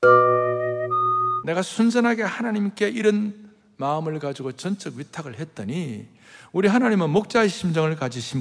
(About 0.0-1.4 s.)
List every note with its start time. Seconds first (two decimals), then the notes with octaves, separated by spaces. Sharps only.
0.03 A#2 F#4 B4 D5 D#5
0.90 D#6